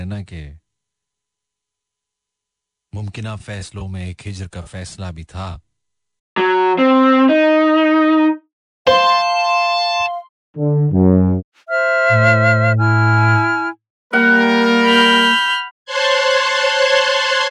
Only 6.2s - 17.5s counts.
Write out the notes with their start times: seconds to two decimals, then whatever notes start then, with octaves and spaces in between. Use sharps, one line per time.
6.38 F#3
6.78 C4
7.29 D#4
8.87 C5 F5 A5 C6
10.57 D3
10.92 F#2
11.69 C5 E5 F6
12.09 A2
12.78 E4 G#5 F6
14.13 G3 A#3 A#4 F#5
14.84 B5 F6 G6
15.85 C5 C#5 A5 C6 F#6 G#6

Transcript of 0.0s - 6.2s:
ना कि मुमकिन फैसलों में एक हिजर का फैसला भी था।